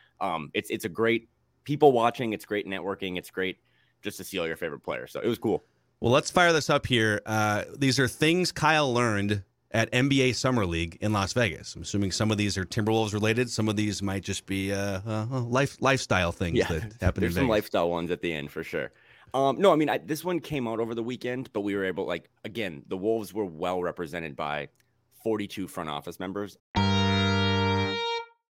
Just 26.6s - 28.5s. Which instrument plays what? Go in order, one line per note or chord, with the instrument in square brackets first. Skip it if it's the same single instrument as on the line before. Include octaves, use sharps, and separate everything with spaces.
[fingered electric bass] G2 [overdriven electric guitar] A#4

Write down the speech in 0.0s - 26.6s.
um it's it's a great people watching, it's great networking, it's great just to see all your favorite players. So it was cool. Well, let's fire this up here. Uh, these are things Kyle learned at NBA Summer League in Las Vegas. I'm assuming some of these are Timberwolves related. Some of these might just be uh, uh, life lifestyle things that happen There's in some Vegas. lifestyle ones at the end for sure. Um, no, I mean I, this one came out over the weekend, but we were able like again the Wolves were well represented by 42 front office members.